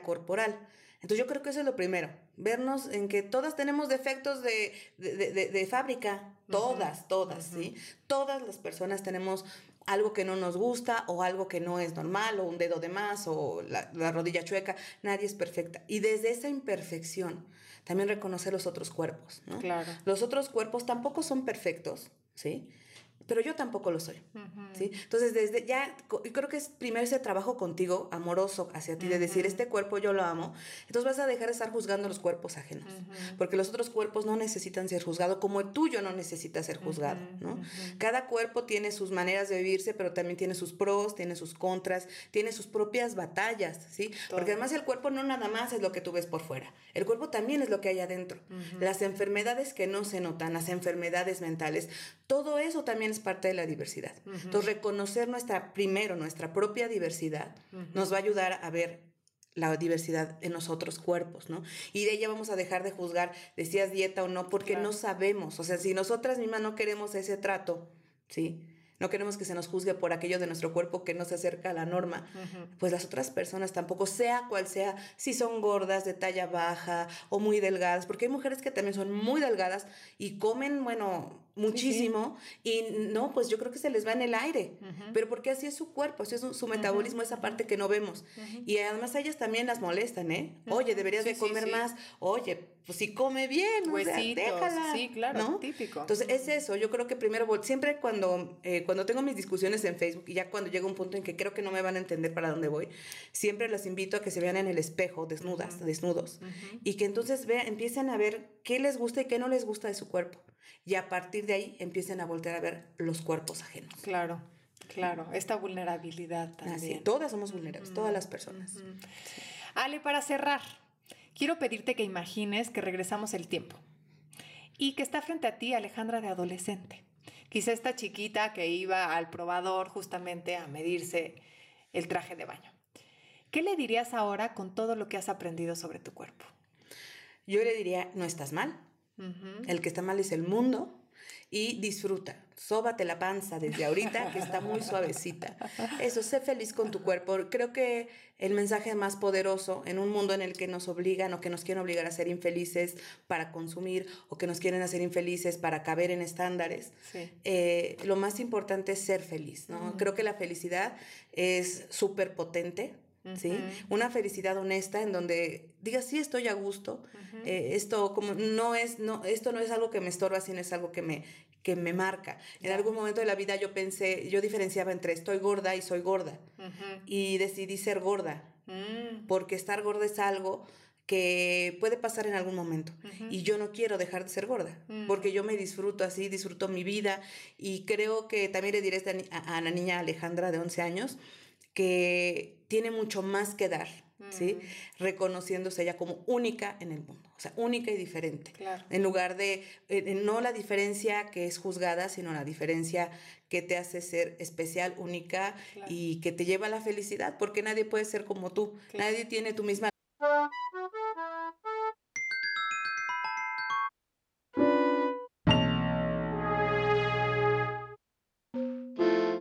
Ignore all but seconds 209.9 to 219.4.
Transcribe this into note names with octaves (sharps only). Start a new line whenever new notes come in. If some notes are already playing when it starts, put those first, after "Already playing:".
D4
B5
F#4
A4
E4
A4
C7
G6
G#6
E6
D#7
G6
C7
B5
A5
C7
G6
C#6
C#4 D4 F4 B4
B1 E3 A#3 C4 A5 F7
G#4
B3 C5
F3 A3 E4 F4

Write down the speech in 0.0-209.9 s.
corporal. Entonces yo creo que eso es lo primero, vernos en que todas tenemos defectos de, de, fábrica, todas, todas, ¿sí? Todas las personas tenemos algo que no nos gusta o algo que no es normal o un dedo de más o la, la rodilla chueca, nadie es perfecta. Y desde esa imperfección, también reconocer los otros cuerpos, ¿no? Claro. Los otros cuerpos tampoco son perfectos, ¿sí? Pero yo tampoco lo soy, ¿sí? Entonces, desde ya, creo que es primero ese trabajo contigo, amoroso hacia ti, de decir, este cuerpo yo lo amo, entonces vas a dejar de estar juzgando los cuerpos ajenos, porque los otros cuerpos no necesitan ser juzgados, como el tuyo no necesita ser juzgado, ¿no? Cada cuerpo tiene sus maneras de vivirse, pero también tiene sus pros, tiene sus contras, tiene sus propias batallas, ¿sí? Porque además el cuerpo no nada más es lo que tú ves por fuera, el cuerpo también es lo que hay adentro. Las enfermedades que no se notan, las enfermedades mentales, todo eso también es parte de la diversidad. Entonces, reconocer nuestra, primero, nuestra propia diversidad nos va a ayudar a ver la diversidad en los otros cuerpos, ¿no? Y de ella vamos a dejar de juzgar, decías dieta o no, porque no sabemos. O sea, si nosotras mismas no queremos ese trato, ¿sí? No queremos que se nos juzgue por aquello de nuestro cuerpo que no se acerca a la norma. Pues las otras personas tampoco, sea cual sea, si son gordas, de talla baja o muy delgadas, porque hay mujeres que también son muy delgadas y comen, bueno, muchísimo y no, pues yo creo que se les va en el aire, pero porque así es su cuerpo, así es su, metabolismo, esa parte que no vemos. Y además a ellas también las molestan, ¿eh? Oye, deberías de comer más, oye, pues si come bien, Huesitos, déjala. Sí, claro, típico. Entonces es eso, yo creo que primero, siempre cuando... Eh, cuando tengo mis discusiones en Facebook y ya cuando llega un punto en que creo que no me van a entender para dónde voy, siempre las invito a que se vean en el espejo, desnudas, desnudos, y que entonces vean, empiecen a ver qué les gusta y qué no les gusta de su cuerpo. Y a partir de ahí empiecen a voltear a ver los cuerpos ajenos. Claro. Claro, esta vulnerabilidad también. todas somos vulnerables, todas las personas. Ale, para cerrar, quiero pedirte que imagines que regresamos el tiempo y que está frente a ti Alejandra de adolescente. Quizá esta chiquita que iba al probador justamente a medirse el traje de baño. ¿Qué le dirías ahora con todo lo que has aprendido sobre tu cuerpo? Yo le diría, no estás mal. El que está mal es el mundo y disfruta. Sóbate la panza desde ahorita, que está muy suavecita. Eso, sé feliz con tu cuerpo. Creo que el mensaje más poderoso en un mundo en el que nos obligan o que nos quieren obligar a ser infelices para consumir o que nos quieren hacer infelices para caber en estándares, eh, lo más importante es ser feliz. ¿no? Creo que la felicidad es súper potente ¿sí? Una felicidad honesta en donde digas, sí, estoy a gusto, eh, esto como no es, no, esto no es algo que me estorba, sino es algo que me, que me marca. En algún momento de la vida yo pensé, yo diferenciaba entre estoy gorda y soy gorda, y decidí ser gorda, mm. porque estar gorda es algo que puede pasar en algún momento. Y yo no quiero dejar de ser gorda, mm. porque yo me disfruto así, disfruto mi vida y creo que también le diré a, a la niña Alejandra de 11 años que tiene mucho más que dar, ¿sí? Mm. Reconociéndose ella como única en el mundo, o sea, única y diferente. En lugar de, eh, no la diferencia que es juzgada, sino la diferencia que te hace ser especial, única y que te lleva a la felicidad, porque nadie puede ser como tú. Nadie tiene tu misma